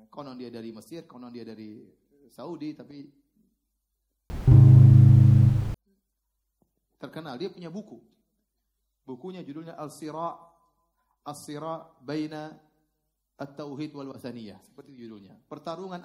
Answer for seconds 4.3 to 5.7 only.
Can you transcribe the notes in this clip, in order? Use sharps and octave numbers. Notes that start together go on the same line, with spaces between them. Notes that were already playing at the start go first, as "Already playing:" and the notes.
G#2 C3